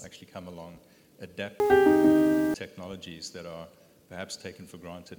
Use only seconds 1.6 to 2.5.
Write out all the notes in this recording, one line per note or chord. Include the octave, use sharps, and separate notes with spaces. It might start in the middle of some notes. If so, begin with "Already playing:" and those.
Already playing: G#4
G4
D#4
D#4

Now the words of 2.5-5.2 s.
technologies that are perhaps taken for granted